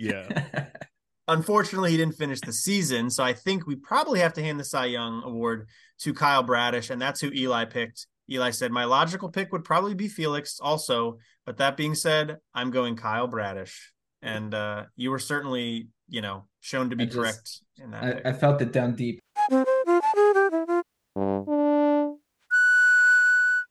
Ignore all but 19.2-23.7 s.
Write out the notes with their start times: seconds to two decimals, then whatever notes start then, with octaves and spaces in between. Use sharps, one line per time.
19.37 G#5
19.50 C4
19.66 C5
19.86 F4
20.02 A5
20.15 G#4
20.34 G4
20.51 E4
20.67 F4
21.16 G2
21.48 D4
22.51 F#6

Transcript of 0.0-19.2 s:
Yeah. Unfortunately, he didn't finish the season, so I think we probably have to hand the Cy Young award to Kyle Bradish, and that's who Eli picked. Eli said, My logical pick would probably be Felix also. But that being said, I'm going Kyle Bradish. And uh, you were certainly you know, shown to be just, correct in that. I, I, felt it down deep.